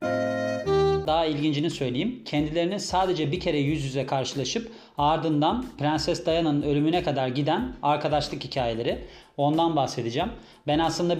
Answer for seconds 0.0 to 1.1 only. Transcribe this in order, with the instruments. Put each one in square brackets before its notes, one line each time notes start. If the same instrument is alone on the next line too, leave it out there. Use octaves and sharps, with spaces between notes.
[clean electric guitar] A2 C4 F4 [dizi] D#5
[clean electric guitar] D#2 [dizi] G4